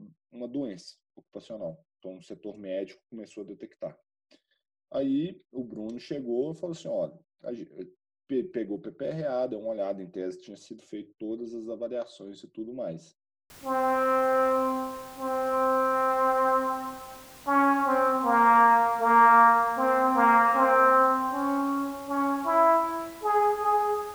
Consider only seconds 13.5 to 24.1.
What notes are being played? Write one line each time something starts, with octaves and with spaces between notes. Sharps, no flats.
C4
C4
C#4
C4
A#3
A#3
C4
A#3
C4
C#4
C#4
E4
G#4
G#4